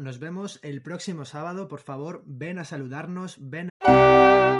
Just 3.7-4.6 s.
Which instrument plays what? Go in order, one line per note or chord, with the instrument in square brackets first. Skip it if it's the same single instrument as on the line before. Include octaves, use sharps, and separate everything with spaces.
[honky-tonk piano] C2 F#5 [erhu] G4 [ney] D5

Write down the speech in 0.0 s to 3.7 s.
nos vemos el próximo sábado. Por favor, ven a saludarnos, ven